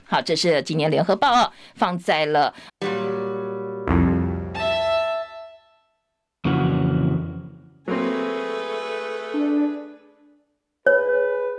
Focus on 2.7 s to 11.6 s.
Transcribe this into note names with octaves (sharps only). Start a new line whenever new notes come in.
A#2 F#3 G3
C2 F2
E5 A5
F2 C#3 E3 A#3 F#4
F#3 A3 A#3 C4 G#4 B4
D4
G#4 B4 C#5